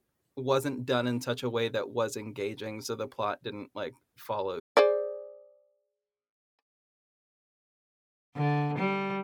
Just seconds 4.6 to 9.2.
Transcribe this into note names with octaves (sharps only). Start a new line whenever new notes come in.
G#4 C5 D5
D3
G3